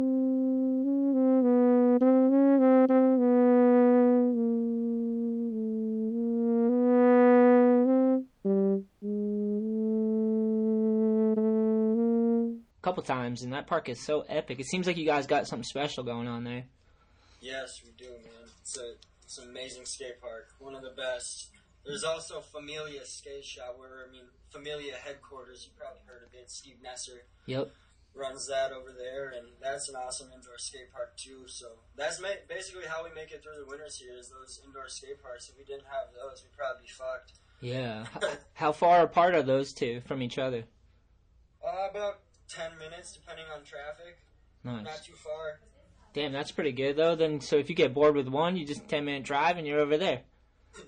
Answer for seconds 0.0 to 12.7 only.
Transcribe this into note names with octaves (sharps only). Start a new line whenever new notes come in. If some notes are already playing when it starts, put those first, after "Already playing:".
Already playing: C4
C#4
C4
B3
C4
C#4
C4
C4
B3
A#3
A3
A#3
B3
C4
G3
G#3
A3
A3
A#3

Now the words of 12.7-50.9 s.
couple times, and that park is so epic. It seems like you guys got something special going on there. Yes, we do, man. It's a it's an amazing skate park, one of the best. There's also Familia Skate Shop, where I mean Familia headquarters. You probably heard of it. Steve Nesser Yep. runs that over there, and that's an awesome indoor skate park too. So that's ma- basically how we make it through the winters here. Is those indoor skate parks? If we didn't have those, we'd probably be fucked. Yeah. How far apart are those two from each other? Uh, about ten minutes, depending on traffic. Not too far. Damn, that's pretty good though. Then, so if you get bored with one, you just ten minute drive and you're over there.